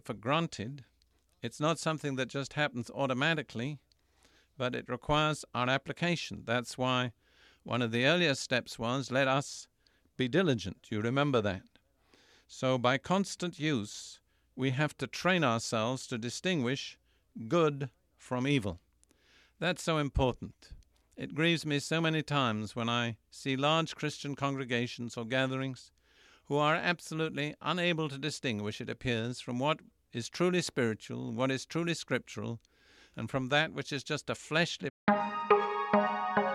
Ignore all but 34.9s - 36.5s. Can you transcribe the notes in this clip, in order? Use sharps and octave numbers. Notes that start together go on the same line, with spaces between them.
G#3 A#5 D#6
G#3 G#5 C#6
G#3 F#5 A#5
G#3 C#5 F#5